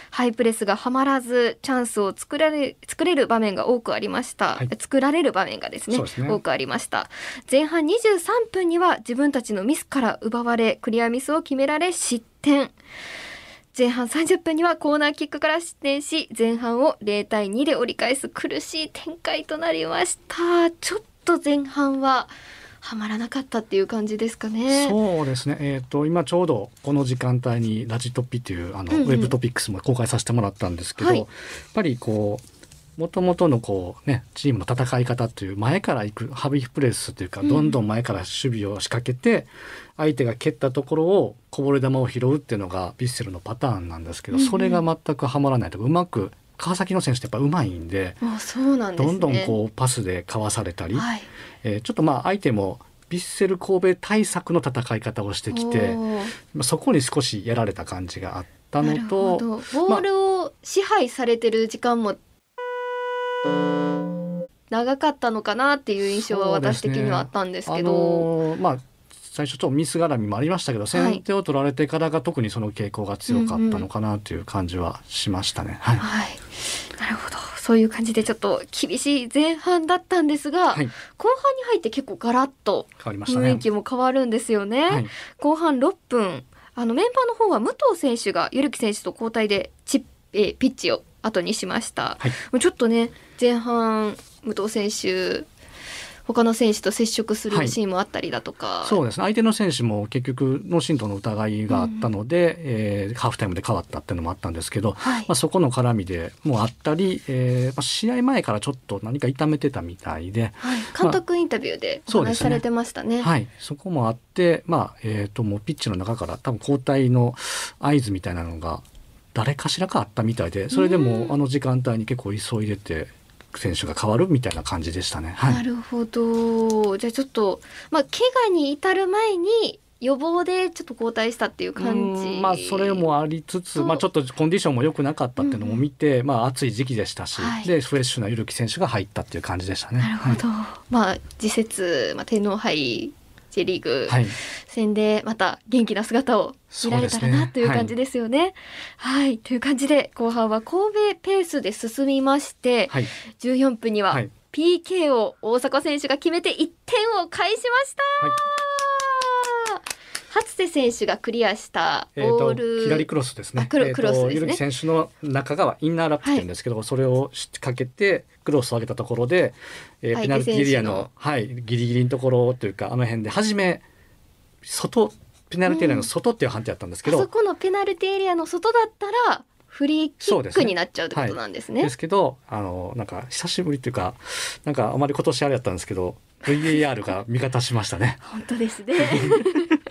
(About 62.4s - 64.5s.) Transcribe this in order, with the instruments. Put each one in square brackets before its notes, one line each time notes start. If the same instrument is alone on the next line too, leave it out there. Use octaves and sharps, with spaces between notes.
[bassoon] B4
[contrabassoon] D3 [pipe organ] F3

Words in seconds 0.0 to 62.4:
ハイプレスがはまらずチャンスを作られ作れる場面が多くありました、はい。作られる場面がですねね。多くありました。前半23分には自分たちのミスから奪われクリアミスを決められ失点 前半30分にはコーナーキックから失点し前半を0対2で折り返す苦しい展開となりました。ちょっと前半ははまらなかったっていう感じですかね。そうですね。えっ、と今ちょうどこの時間帯にラジトピっていうあの、うんうん。ウェブトピックスも公開させてもらったんですけど、はい。やっぱりこう元々のこうねチームの戦い方という前から行くハビープレスというか、うん。どんどん前から守備を仕掛けて相手が蹴ったところをこぼれ球を拾うっていうのがビッセルのパターンなんですけど、それが全くはまらないとかうまく川崎の選手ってやっぱうまいんで。ね。どんどんこうパスでかわされたり、はい。えーちょっとまあ相手もビッセル神戸対策の戦い方をしてきて、そこに少しやられた感じがあったのとボールを支配されてる時間も